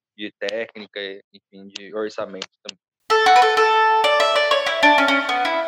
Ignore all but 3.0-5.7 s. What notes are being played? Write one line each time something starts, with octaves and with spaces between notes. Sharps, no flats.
A4
F#4
B4
A4
A4
D5
E5
D5
C#5
E4
D4
C#4
C#4
B3
E4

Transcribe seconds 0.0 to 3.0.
de técnica, enfim, de orçamento também.